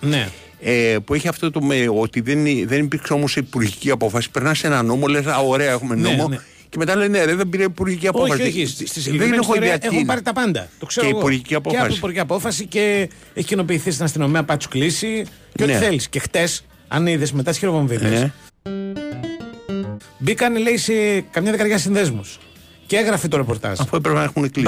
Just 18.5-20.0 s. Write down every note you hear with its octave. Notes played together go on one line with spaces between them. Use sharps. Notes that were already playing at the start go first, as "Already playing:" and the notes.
G3
D4
B2
E4
A#3
A#4
G3
G#2